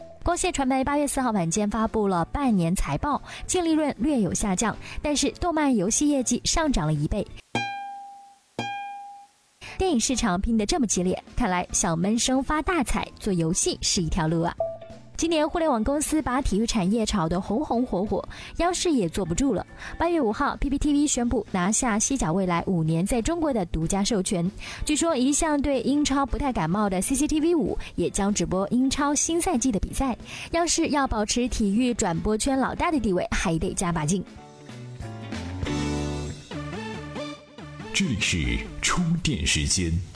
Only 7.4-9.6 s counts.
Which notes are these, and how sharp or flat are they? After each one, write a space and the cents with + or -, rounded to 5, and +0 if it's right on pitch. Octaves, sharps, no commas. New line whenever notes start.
G5 +35
G5 +45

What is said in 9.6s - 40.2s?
电影市场拼得这么激烈，看来想闷声发大财，做游戏是一条路啊。今年互联网公司把体育产业炒得红红火火，央视也坐不住了。八月五号，PPTV 宣布拿下西甲未来五年在中国的独家授权。据说一向对英超不太感冒的 CCTV 五也将直播英超新赛季的比赛。央视要保持体育转播圈老大的地位，还得加把劲。这里是充电时间，